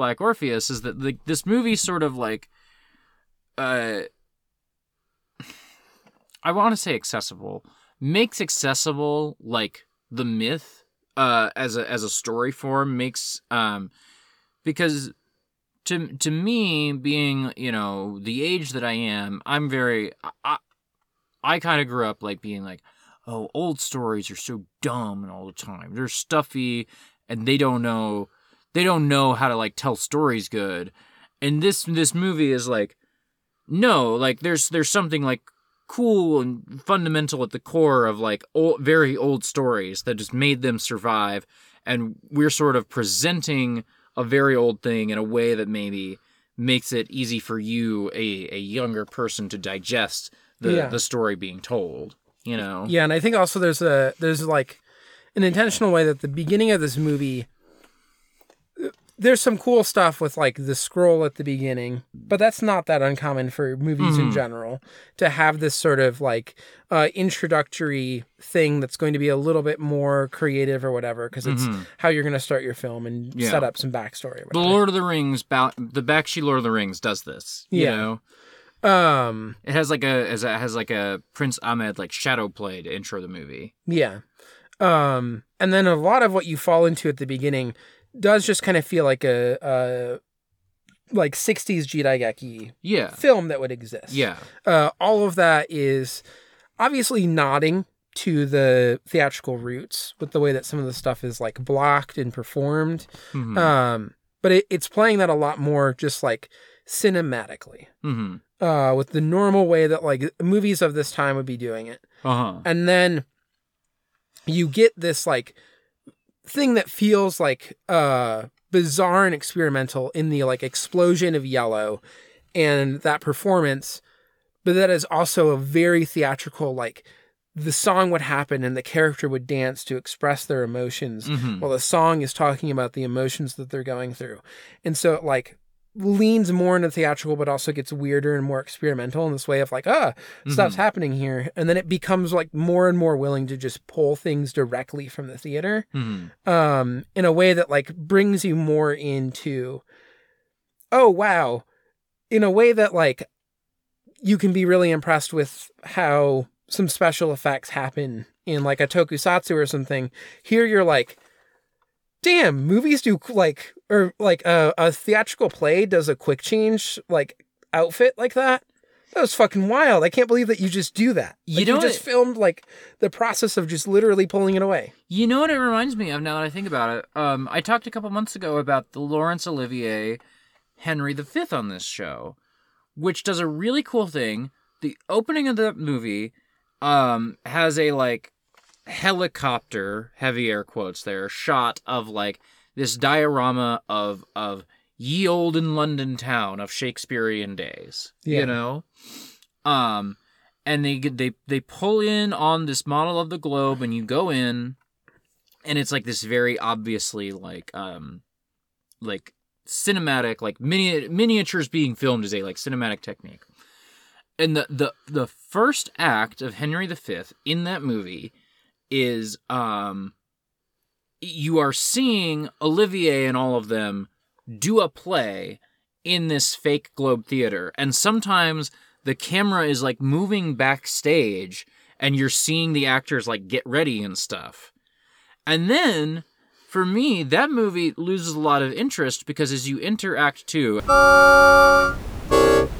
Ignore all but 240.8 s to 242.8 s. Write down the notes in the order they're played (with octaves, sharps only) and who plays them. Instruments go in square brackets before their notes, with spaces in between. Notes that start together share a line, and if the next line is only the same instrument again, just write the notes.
[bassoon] C#4 [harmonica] F#4 D6 F6
[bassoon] C2 [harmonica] C#4 D4 C#5